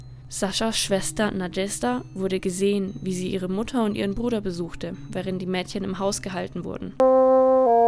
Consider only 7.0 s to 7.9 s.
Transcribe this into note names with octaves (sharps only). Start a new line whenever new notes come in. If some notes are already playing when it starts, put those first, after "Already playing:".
Already playing: C4
A#3